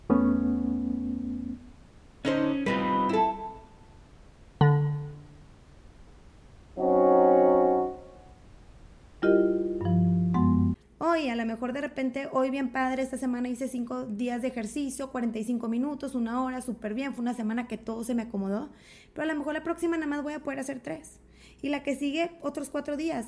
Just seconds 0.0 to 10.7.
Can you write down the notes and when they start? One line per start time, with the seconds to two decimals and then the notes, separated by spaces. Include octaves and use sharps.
0.09 E2 A3 B3 C#4
2.25 D3 C#4 D#4 C5
2.66 G3 B3 C4 D#4 F4 B4
3.09 E4 A4
4.61 D3
6.79 F#3 C4 C#4 D#4 F#4
9.22 G3 E4 F4 G4 A#4 D#5
9.81 G2 F3
10.34 F#2 G#3 B3 F#5 C6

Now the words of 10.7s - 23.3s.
Hoy, a lo mejor de repente, hoy bien padre, esta semana hice cinco días de ejercicio, 45 minutos, una hora, súper bien. Fue una semana que todo se me acomodó. Pero a lo mejor la próxima nada más voy a poder hacer tres. Y la que sigue, otros cuatro días.